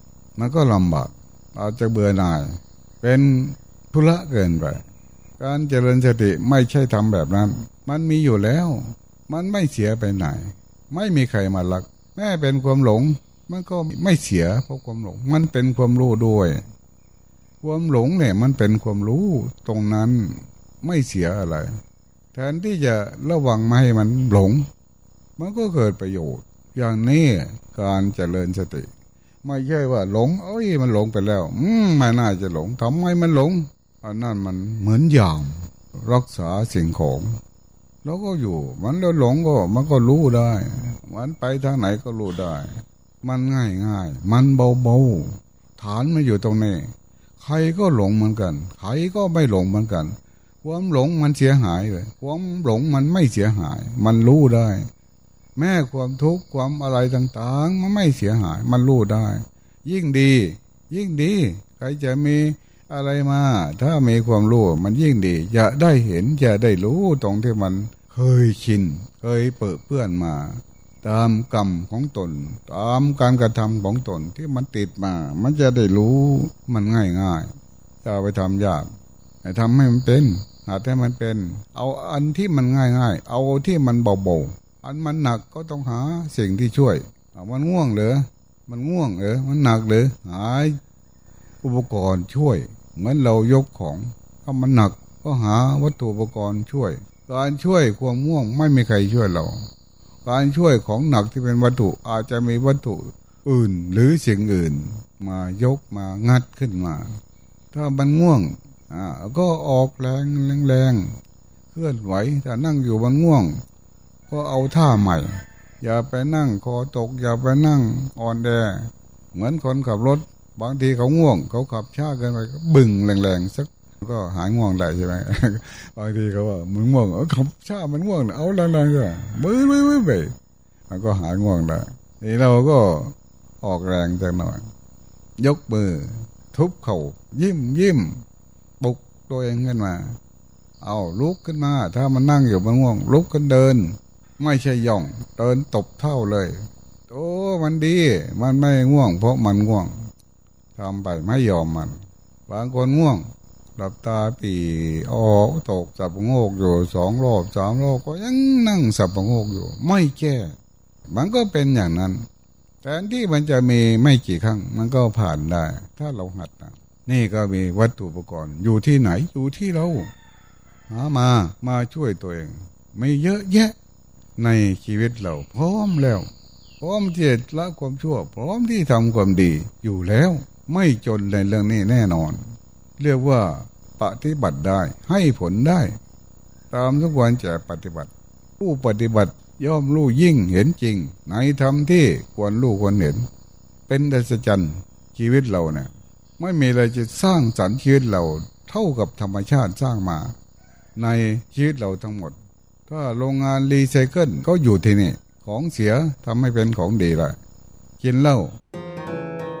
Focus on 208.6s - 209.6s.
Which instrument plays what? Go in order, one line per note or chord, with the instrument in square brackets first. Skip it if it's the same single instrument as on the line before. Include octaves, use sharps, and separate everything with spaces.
[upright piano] E2 [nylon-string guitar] F3
[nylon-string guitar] D#3
[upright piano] C#3 F3 A3 C#4 [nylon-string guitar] E3
[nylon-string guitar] D#3